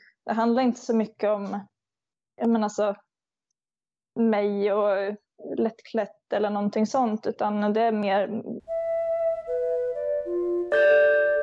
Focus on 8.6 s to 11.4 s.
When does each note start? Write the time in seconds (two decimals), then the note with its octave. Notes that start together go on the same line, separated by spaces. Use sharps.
8.68 E5
9.47 B4
9.95 D5
10.25 F4
10.72 A4 D5 G6 A6
10.88 A4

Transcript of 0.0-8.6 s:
det handlar inte så mycket om jag menar så, mig och lättklätt eller någonting sånt. Utan det är mer